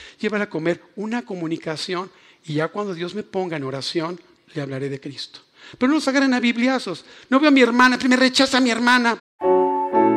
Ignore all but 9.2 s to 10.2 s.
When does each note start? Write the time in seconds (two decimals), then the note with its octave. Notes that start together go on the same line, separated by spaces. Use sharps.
9.41 F#3 C#4 F#4 A5
9.91 B2 A3 C#4 E4 A4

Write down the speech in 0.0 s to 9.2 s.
llévala a comer, una comunicación. Y ya cuando Dios me ponga en oración, le hablaré de Cristo. Pero no nos agarren a bibliazos. No veo a mi hermana, me rechaza a mi hermana.